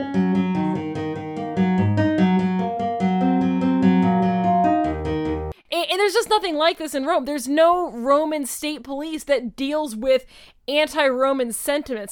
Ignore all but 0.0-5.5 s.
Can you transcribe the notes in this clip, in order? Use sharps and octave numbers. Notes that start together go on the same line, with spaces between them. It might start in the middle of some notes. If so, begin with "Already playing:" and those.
Already playing: C#4
F#3
F#3
D#3
D#3
D#3
D#3
A#3
F#3
G#2
D#4
F#3
F#3
A#3
A#3
F#3
C4
F#3
C4
F#3
A#2
F#3
F4
D#4
D#2
D#3
D#2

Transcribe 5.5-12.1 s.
And, and there's just nothing like this in Rome. There's no Roman state police that deals with anti-Roman sentiments.